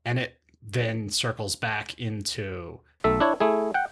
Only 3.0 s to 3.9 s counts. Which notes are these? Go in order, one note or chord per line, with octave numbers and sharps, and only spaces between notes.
B1 A3 A4 E5
D4 E4 C#5
A3 E4 G#4
F#5 G5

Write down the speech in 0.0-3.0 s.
And it then circles back into